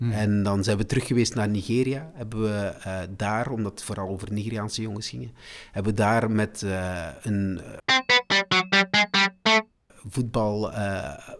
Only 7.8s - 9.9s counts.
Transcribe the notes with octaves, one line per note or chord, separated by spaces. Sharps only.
C4
B3
G3
F#3
G3
G#3
G3
A3